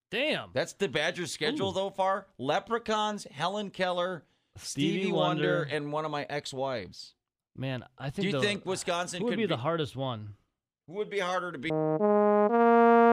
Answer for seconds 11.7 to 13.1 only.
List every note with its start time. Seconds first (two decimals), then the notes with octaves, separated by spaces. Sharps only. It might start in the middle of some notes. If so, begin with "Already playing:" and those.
Already playing: D#3
12.00 G#3
12.50 A#3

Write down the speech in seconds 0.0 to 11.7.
Damn. That's the Badgers' schedule so far. Leprechauns, Helen Keller, Stevie, Stevie Wonder, Wonder. and one of my ex-wives. Man, I think Do you the- think Wisconsin who would could be the hardest one? Who would be harder to I beat?